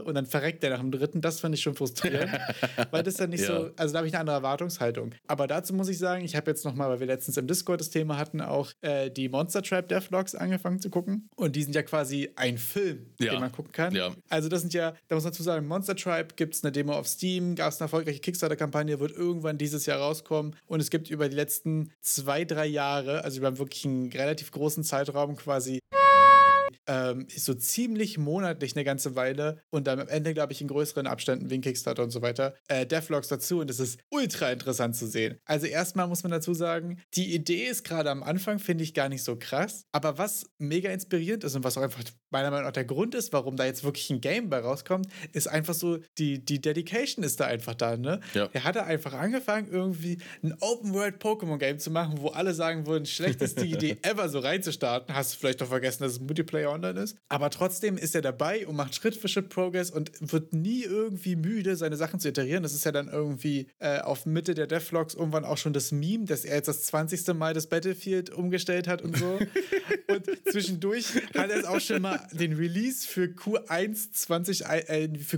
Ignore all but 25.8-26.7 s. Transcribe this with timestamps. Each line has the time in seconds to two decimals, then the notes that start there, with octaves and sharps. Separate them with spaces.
25.94 C#5